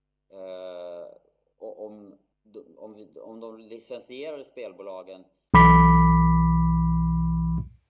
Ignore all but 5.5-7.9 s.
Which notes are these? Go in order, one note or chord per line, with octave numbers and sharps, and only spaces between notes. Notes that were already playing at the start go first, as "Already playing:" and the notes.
B1 E3 B5 D6 B6